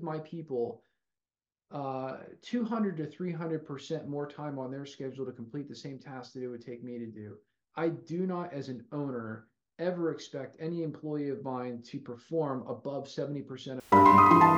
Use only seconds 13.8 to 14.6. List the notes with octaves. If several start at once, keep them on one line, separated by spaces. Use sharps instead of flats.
G2 B5
C6
G2
D#6
B5
E3 C6
A5